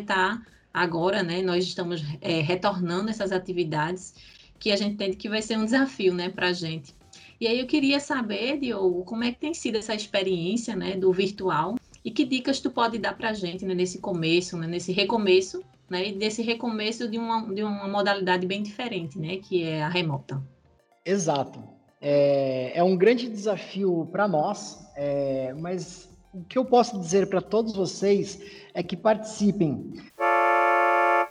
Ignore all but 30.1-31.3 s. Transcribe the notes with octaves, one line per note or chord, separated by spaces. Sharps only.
F4 A4 C#5 D5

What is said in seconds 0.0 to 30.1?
estar tá agora, né? Nós estamos é, retornando essas atividades que a gente entende que vai ser um desafio, né, para a gente. E aí eu queria saber, Diogo, como é que tem sido essa experiência, né, do virtual E que dicas tu pode dar para a gente né, nesse começo, né, nesse recomeço, né, e desse recomeço de uma, de uma modalidade bem diferente, né, que é a remota? Exato. É, é um grande desafio para nós, é, mas o que eu posso dizer para todos vocês é que participem,